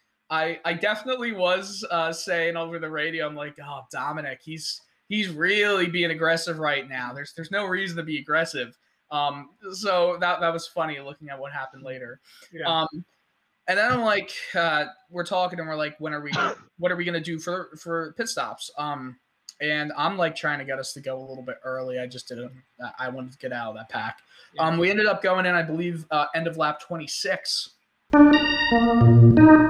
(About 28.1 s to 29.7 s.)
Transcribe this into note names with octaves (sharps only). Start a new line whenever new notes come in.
D4
A#5
A#3
A#2
D#4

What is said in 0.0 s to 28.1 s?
I I definitely was uh, saying over the radio, I'm like, oh, Dominic, he's he's really being aggressive right now. There's there's no reason to be aggressive. Um, so that that was funny looking at what happened later. Yeah. Um, and then I'm like, uh, we're talking and we're like, when are we? What are we gonna do for for pit stops? Um, and I'm like trying to get us to go a little bit early. I just didn't. I wanted to get out of that pack. Um, we ended up going in, I believe, uh, end of lap 26,